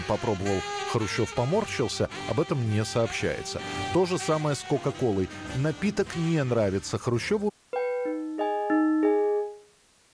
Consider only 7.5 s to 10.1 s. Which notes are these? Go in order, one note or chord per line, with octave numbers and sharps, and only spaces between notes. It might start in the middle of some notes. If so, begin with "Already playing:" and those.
B4 G5
D#4
G#4 D#5 G#5
D#4
G#4 D#5 G#5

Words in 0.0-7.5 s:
попробовал, Хрущев поморщился, об этом не сообщается. То же самое с Кока-Колой. Напиток не нравится Хрущеву,